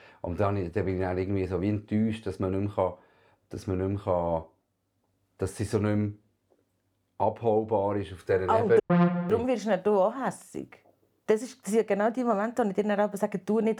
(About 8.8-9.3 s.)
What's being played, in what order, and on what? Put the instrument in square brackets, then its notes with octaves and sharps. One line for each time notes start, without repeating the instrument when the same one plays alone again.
[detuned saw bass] F3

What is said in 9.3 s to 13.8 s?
darum wirst du dann auch hässig. Das, ist, das sind genau die Momente, wo ich dir dann aber sage, du nicht